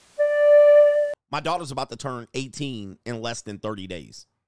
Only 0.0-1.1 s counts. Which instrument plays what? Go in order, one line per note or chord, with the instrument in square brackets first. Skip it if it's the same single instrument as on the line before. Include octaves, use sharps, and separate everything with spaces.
[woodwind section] D5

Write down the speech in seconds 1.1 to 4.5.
My daughter's about to turn 18 in less than 30 days.